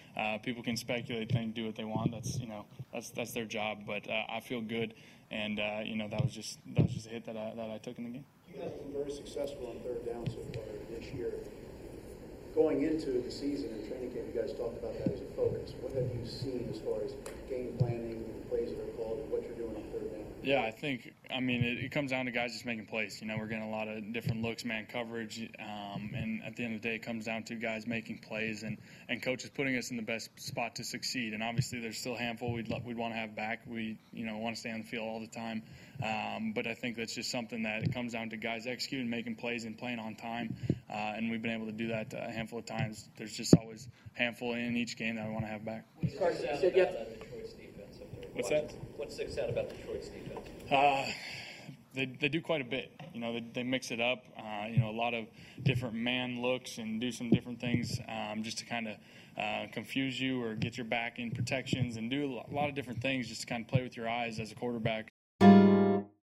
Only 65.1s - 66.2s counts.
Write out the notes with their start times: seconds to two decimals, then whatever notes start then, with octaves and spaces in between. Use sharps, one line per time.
65.41 G#2 G3 A#3 F4 G#4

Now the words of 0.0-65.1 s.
uh, people can speculate, think, do what they want. That's you know, that's that's their job. But uh, I feel good, and uh, you know, that was just that was just a hit that I that I took in the game. You guys have been very successful on third down so far this year. Going into the season and training camp, you guys talked about that as a focus. What have you seen as far as game planning plays that are called and what you're doing on third down? Yeah, I think, I mean, it, it comes down to guys just making plays. You know, we're getting a lot of different looks, man coverage. Um, and at the end of the day, it comes down to guys making plays and, and coaches putting us in the best spot to succeed. And obviously, there's still a handful we'd, we'd want to have back. We, you know, want to stay on the field all the time. Um, but I think that's just something that it comes down to guys executing, making plays, and playing on time. Uh, and we've been able to do that a handful of times. There's just always a handful in each game that I want to have back. Carson, you said you have to- What's that? What sticks out about Detroit's defense? Uh, they, they do quite a bit. You know, they, they mix it up. Uh, you know, a lot of different man looks and do some different things um, just to kind of uh, confuse you or get your back in protections and do a lot of different things just to kind of play with your eyes as a quarterback.